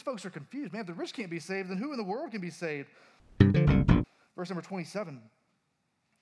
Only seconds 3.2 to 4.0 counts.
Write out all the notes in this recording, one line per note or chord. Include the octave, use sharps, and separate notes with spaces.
G2 C3
D3 F3
F#1 C2 D3
E1 A#1 G2 A#2